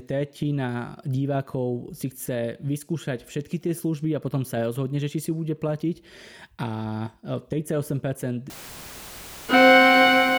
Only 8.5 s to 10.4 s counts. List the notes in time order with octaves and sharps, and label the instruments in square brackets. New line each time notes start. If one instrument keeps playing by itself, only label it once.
[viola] C4 [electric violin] F#5